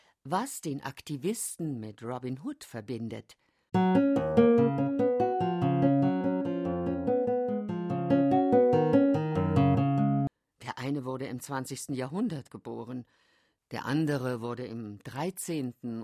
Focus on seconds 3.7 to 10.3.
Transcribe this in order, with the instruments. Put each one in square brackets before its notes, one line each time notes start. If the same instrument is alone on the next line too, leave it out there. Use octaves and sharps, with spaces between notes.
[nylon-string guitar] F#3
C#4
D#2
A#3
C#3
C#4
B3
F#4
F3
C#3
C#4
F#3
C#4
F3
F2
C#4
B3
B3
G#3
F3
C#3
C#4
F#4
B3
D#3
C#4
D#3
F#2
C#3
C#3
G#3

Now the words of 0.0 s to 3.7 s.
Was den Aktivisten mit Robin Hood verbindet.